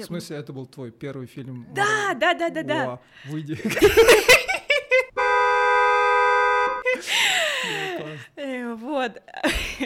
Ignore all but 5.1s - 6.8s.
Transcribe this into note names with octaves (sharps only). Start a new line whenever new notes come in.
G#4 B4 C5 D6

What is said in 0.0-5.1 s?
смысле, это был твой первый фильм? Да, да, да, да, да. Во, Выйди.